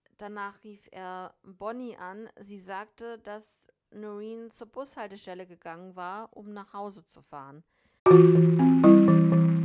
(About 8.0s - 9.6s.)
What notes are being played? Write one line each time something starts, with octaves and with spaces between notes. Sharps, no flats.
F#4
E3 F4
E3
C4
G3 E4
E3
E3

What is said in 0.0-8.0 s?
danach rief er Bonnie an. Sie sagte, dass Noreen zur Bushaltestelle gegangen war, um nach Hause zu fahren.